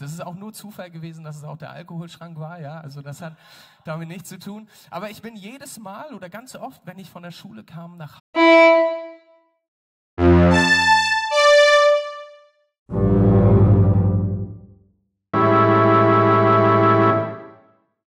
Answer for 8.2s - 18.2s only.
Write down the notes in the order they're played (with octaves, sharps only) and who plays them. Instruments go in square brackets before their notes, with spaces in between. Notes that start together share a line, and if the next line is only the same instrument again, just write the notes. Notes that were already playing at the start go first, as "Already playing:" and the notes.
[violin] E4
[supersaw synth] F2
A5
D5
[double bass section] A1 D2 G2 F3 G3
[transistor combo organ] A2 E3 G3 G#3 C#4 E4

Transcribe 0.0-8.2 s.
Das ist auch nur Zufall gewesen, dass es auch der Alkoholschrank war. Ja, also das hat damit nichts zu tun. Aber ich bin jedes Mal oder ganz oft, wenn ich von der Schule kam nach